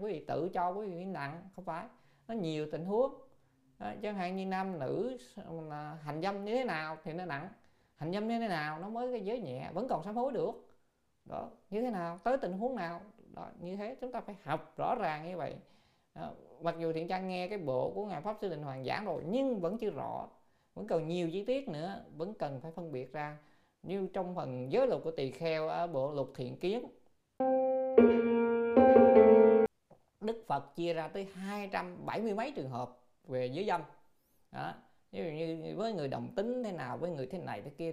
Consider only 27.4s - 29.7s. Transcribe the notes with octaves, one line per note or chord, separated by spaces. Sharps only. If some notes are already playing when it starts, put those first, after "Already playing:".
Already playing: C4
A#3
C4
A#3
A3